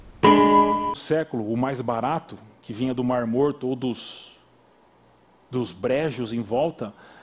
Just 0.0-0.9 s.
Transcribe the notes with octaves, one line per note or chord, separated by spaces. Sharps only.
G#3 D4 B5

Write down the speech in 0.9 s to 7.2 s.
século, o mais barato, que vinha do Mar Morto ou dos, dos brejos em volta,